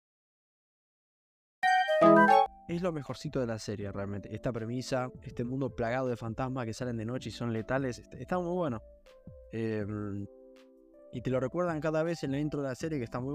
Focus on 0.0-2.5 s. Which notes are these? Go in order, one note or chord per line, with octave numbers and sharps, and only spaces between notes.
F#5 G5 G6 A#6
D#5
E3 G#3 E4 E5 D#6
B5 G6
A4 C#5 G5 G#5 C#6